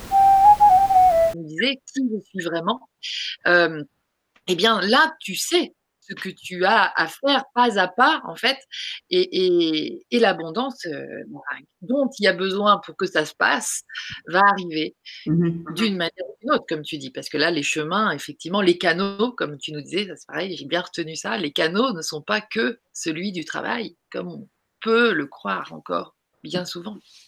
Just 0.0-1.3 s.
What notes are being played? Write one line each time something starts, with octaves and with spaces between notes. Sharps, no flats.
G5
G#5
G#5
F#5
G5
G5
F#5
E5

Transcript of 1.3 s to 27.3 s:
me disais qui je suis vraiment. Euh, eh bien là tu sais ce que tu as à faire pas à pas, en fait, et, l'abondance euh, dont il y a besoin pour que ça se passe va arriver mmh d'une manière ou d'une autre, comme tu dis, parce que là, les chemins, effectivement, les canaux, comme tu nous disais, ça c'est pareil, j'ai bien retenu ça, les canaux ne sont pas que celui du travail, comme on peut le croire encore bien souvent.